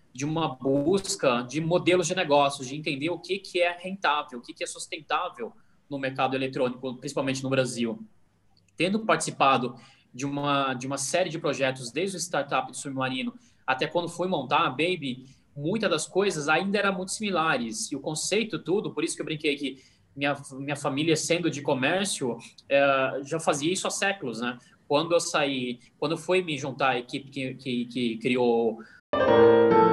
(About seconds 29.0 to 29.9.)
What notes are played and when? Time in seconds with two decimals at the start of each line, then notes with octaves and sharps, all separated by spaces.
29.13 D5
29.20 C5
29.28 A2 A#4
29.71 F3 A4